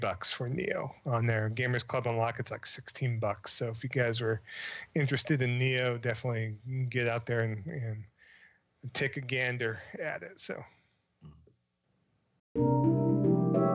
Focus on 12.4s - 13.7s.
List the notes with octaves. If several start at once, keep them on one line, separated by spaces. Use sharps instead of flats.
C3 A#3 D4 A#4
G3 D4 E4
G#3 D4
F3 A#3 E4 G4
A3 E4 G4 C#5 E5